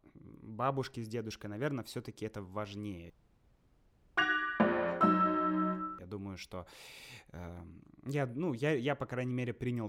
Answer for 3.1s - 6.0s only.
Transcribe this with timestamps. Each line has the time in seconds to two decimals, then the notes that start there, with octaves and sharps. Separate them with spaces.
4.17 D6 F#6 G#6 A#6 F7
4.60 A#1 F2
5.01 F#2 D#4 E6